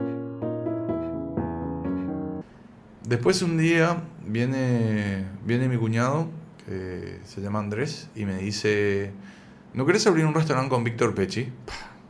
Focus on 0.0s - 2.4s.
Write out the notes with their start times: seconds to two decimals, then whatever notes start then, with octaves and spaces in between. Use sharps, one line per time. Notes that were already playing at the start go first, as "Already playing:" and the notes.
Already playing: A#2 C#4
0.42 A#2 D#4
0.66 E4
0.89 E2 E4
1.13 C#3 E3
1.37 E2
1.61 C#3 E3
1.85 F#2 C#4
2.08 D#3